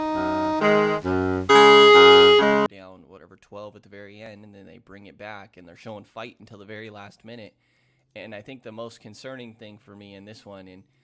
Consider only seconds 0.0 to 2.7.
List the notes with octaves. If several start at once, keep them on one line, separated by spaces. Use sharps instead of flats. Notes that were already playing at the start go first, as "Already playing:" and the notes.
Already playing: D#4
F#2
D#3 G#3
F#2
C#3 G#3 G#4
F#2
C#3 G#3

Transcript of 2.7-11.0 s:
down whatever 12 at the very end, and then they bring it back and they're showing fight until the very last minute. And I think the most concerning thing for me in this one, and